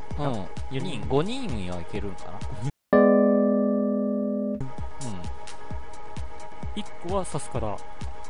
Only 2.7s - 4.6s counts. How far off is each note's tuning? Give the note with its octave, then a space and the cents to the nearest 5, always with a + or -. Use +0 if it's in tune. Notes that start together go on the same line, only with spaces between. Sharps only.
G#3 +0 B3 +20 D5 +0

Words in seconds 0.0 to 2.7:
うん、4人、5人はいけるんかな？5人。